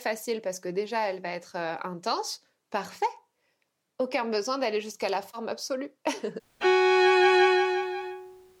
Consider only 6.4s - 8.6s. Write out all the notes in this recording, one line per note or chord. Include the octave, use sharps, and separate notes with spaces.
F#4 G#5